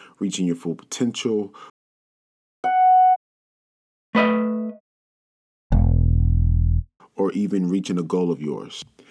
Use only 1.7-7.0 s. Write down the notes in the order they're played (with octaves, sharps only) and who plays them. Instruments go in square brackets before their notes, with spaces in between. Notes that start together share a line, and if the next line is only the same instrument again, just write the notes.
[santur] F#5
[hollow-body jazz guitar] A3 B4 D#5 E5
[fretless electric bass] E1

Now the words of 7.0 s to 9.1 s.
or even reaching a goal of yours?